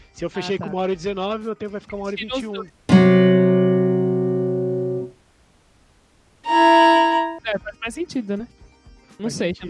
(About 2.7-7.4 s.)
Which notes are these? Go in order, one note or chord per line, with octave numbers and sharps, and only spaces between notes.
C3 F#3
E4 A#5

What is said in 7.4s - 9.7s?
É, faz mais sentido, né? Não faz sei sentido.